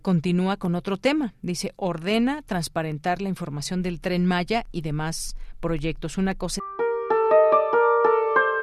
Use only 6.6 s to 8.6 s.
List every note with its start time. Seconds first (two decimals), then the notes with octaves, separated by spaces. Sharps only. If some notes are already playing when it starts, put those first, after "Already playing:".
Already playing: G4
6.79 A#4
7.10 A4
7.31 D#5
7.52 D5
7.73 A#4
8.04 A4
8.36 C5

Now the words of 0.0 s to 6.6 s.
continúa con otro tema dice ordena transparentar la información del tren Maya y demás proyectos. Una cosa